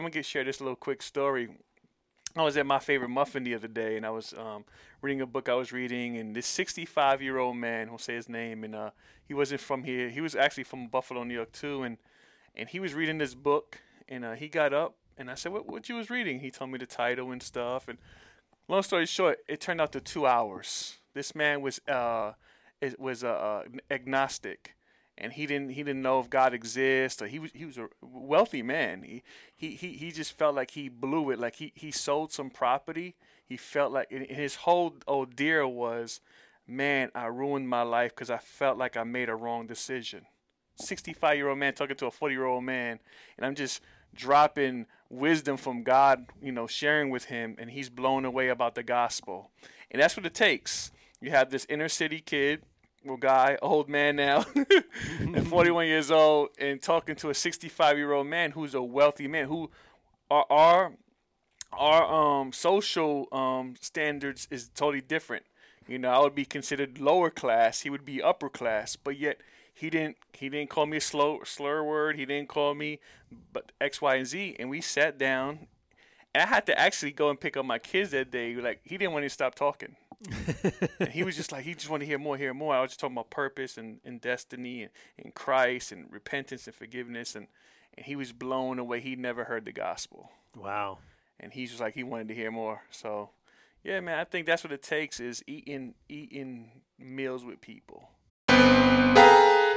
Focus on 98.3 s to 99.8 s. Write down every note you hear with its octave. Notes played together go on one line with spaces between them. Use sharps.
G1 B3 C4 B4
G#4 A4 B4 F5 G5 A#5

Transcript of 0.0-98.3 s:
I'm gonna get share this little quick story. I was at my favorite muffin the other day, and I was um, reading a book I was reading, and this 65 year old man, who'll say his name, and uh, he wasn't from here. He was actually from Buffalo, New York, too, and and he was reading this book, and uh, he got up, and I said, "What what you was reading?" He told me the title and stuff, and long story short, it turned out to two hours. This man was uh, it was uh, agnostic and he didn't he didn't know if God exists or he was he was a wealthy man. He he he, he just felt like he blew it. Like he, he sold some property. He felt like his whole ordeal was, man, I ruined my life because I felt like I made a wrong decision. 65 year old man talking to a 40 year old man, and I'm just dropping wisdom from God, you know, sharing with him, and he's blown away about the gospel. And that's what it takes. You have this inner city kid, well, guy, old man now, and 41 years old, and talking to a 65 year old man who's a wealthy man who are. are our um, social um, standards is totally different. You know, I would be considered lower class. He would be upper class, but yet he didn't. He didn't call me a slow slur word. He didn't call me, but X, Y, and Z. And we sat down. And I had to actually go and pick up my kids that day. Like he didn't want to stop talking. And he was just like he just wanted to hear more, hear more. I was just talking about purpose and, and destiny and, and Christ and repentance and forgiveness and and he was blown away. He never heard the gospel. Wow. And he's just like he wanted to hear more. So yeah, man, I think that's what it takes is eating eating meals with people,